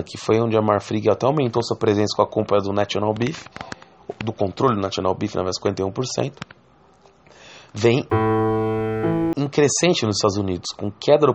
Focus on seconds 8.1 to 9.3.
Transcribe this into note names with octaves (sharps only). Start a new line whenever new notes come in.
A2
E3